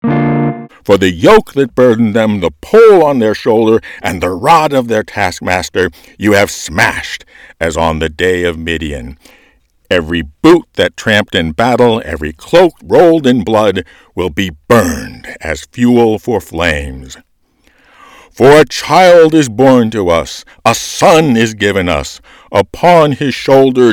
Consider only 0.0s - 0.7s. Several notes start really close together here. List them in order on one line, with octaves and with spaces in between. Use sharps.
A#3 D3 F4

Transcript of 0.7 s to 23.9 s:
For the yoke that burdened them, the pole on their shoulder, and the rod of their taskmaster, you have smashed, as on the day of Midian. Every boot that tramped in battle, every cloak rolled in blood, will be burned as fuel for flames. For a child is born to us, a son is given us. Upon his shoulder